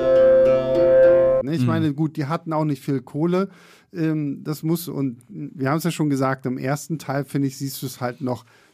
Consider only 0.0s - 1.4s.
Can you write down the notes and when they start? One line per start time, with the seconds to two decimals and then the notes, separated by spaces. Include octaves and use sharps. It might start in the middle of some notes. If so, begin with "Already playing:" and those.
Already playing: C3 F3
0.16 A#3
0.45 C3
0.75 F3
1.03 F3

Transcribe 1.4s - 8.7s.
Ne? Ich meine, gut, die hatten auch nicht viel Kohle. Ähm, das muss, und wir haben es ja schon gesagt, im ersten Teil, finde ich, siehst du es halt noch